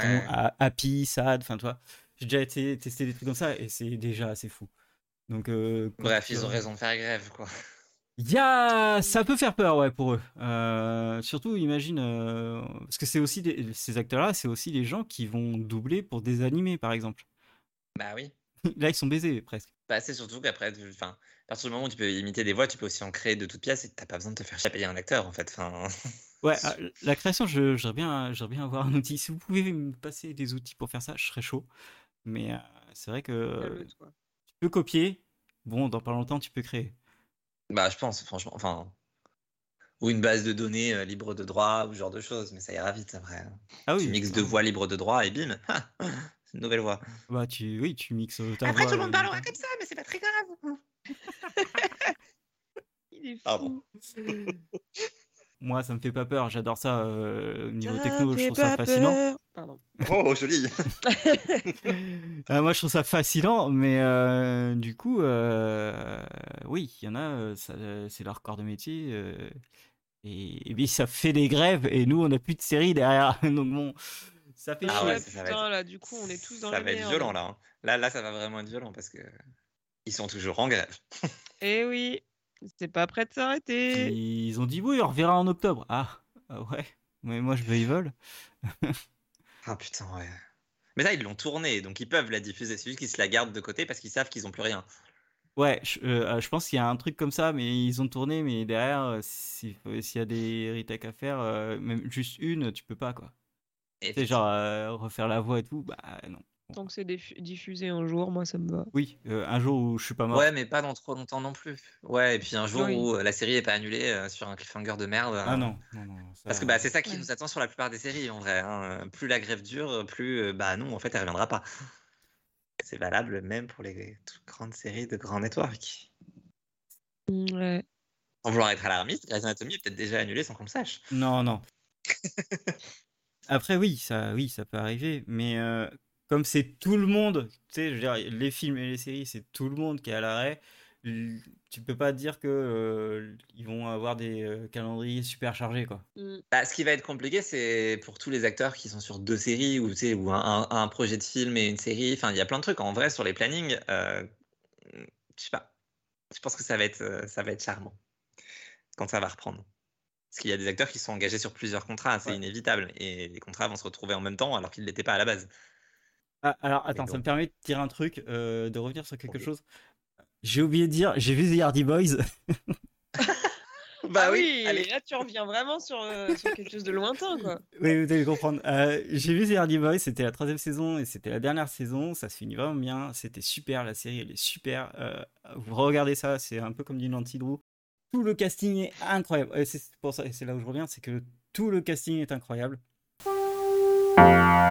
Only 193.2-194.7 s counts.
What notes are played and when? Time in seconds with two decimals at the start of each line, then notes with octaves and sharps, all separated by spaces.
193.26 G4
194.18 F2